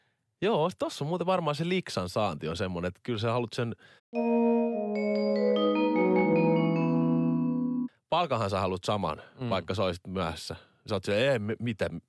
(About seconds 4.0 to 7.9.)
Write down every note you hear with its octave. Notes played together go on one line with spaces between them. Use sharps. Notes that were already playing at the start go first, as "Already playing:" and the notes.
A#3 D#5
G#3
C#5
C#5
B4
D#4
A#3
F#3 G#3
G#3
E3
A#3
C#4
B3